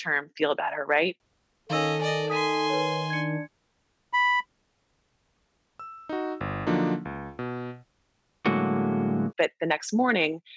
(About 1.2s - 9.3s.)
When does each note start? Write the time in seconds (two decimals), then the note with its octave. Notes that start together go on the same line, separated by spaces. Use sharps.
1.70 D#3 C#4 A4 D#5 F5 E6
2.01 D5 D#5 G#5
2.30 G#5 C6 D#6 B6 D#7
2.70 B4 C#5
3.10 D4 G#6 C#7
4.13 B5
5.79 E6
6.09 D#4 F#4
6.41 G1
6.67 D3 F3 F#3 A#3 D4 D#4
7.05 C#2
7.39 B2
8.46 A2 D3 F#3 G#3 A#3 F#4